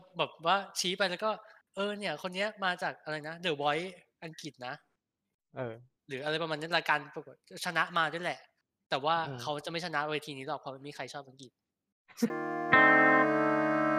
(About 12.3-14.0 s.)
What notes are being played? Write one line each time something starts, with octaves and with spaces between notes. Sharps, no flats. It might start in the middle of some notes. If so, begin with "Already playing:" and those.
Already playing: D#3 A#3 F4
D3 A3 C4 D#4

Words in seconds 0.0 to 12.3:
แบบว่าชี้ไปแล้วก็เออ เนี่ย คนเนี้ยมาจากอะไรนะเดอะไวท์อังกฤษนะเออหรืออะไรประมาณนั้นรายการประกวดชนะมาด้วยแหละแต่ว่าอืมเขาจะไม่ชนะเวทีนี้หรอกเพราะไม่มีใครชอบอังกฤษ